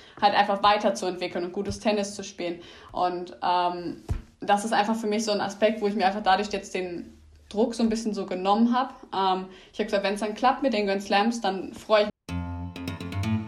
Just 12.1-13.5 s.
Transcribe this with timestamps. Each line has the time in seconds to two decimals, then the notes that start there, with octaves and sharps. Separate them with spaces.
12.29 F2
12.76 F2
12.87 E2
13.00 F2
13.12 G2
13.23 A2